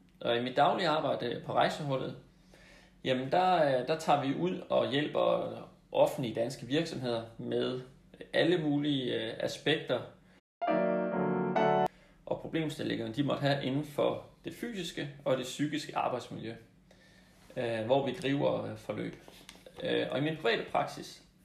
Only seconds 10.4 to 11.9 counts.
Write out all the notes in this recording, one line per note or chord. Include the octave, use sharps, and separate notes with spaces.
F5
D#3 F#3 A#3 D#4 D5 E5
F2 D3 F#3 A#3
D3 F#3 A3 D4 E5 F#5